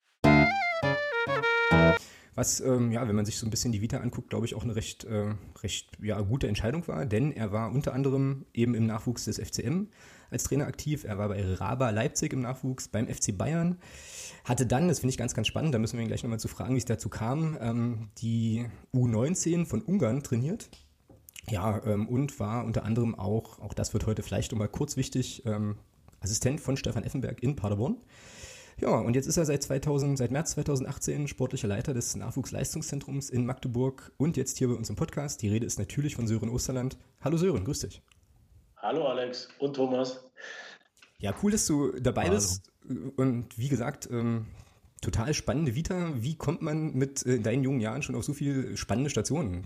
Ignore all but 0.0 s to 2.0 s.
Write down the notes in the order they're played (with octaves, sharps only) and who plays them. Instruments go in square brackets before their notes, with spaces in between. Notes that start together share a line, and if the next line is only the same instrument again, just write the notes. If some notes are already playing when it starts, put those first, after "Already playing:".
[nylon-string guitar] D2 D3 [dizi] F5
[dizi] G5
F5
E5
[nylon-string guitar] C#3 [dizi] D5
[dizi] A#4
[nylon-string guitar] C#3 [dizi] C#5
[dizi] A4
A#4
[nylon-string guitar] E2 E3